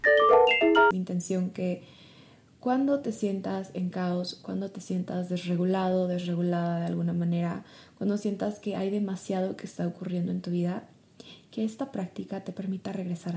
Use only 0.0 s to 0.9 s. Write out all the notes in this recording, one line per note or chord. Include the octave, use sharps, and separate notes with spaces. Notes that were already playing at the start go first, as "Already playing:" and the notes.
A4 D5 A6 A#6
A4 D6 G7
A#4 B4 E5 F#5 A5
C7 E7 F7
E4 G#4 E5
G#4 E5 A#5 F6 F#7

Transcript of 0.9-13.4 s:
mi intención que cuando te sientas en caos, cuando te sientas desregulado, desregulada de alguna manera, cuando sientas que hay demasiado que está ocurriendo en tu vida, que esta práctica te permita regresar